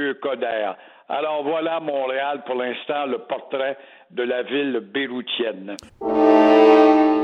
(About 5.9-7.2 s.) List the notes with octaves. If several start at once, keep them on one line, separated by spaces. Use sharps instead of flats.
A2 A3 D#4 E4 G4 A4